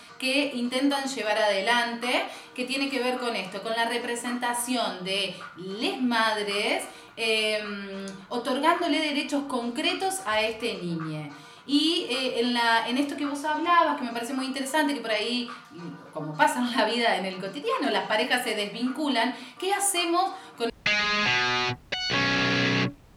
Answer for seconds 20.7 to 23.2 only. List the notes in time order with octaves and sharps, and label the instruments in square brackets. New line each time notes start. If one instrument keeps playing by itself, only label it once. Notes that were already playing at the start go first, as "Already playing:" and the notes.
[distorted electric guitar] G#3
B2
F#5
B1 C#4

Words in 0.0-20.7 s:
que intentan llevar adelante, que tiene que ver con esto, con la representación de les madres, eh, otorgándole derechos concretos a este niño. Y eh, en, la, en esto que vos hablabas, que me parece muy interesante, que por ahí, como pasa en la vida en el cotidiano, las parejas se desvinculan, ¿qué hacemos con